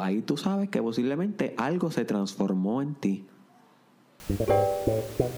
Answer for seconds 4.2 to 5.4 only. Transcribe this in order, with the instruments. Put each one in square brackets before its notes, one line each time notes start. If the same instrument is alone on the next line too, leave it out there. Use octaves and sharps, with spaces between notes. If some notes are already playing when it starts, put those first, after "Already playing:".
[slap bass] G2
A2
[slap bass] G#2 [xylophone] G4 B4 D5 G5
[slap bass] A2
B2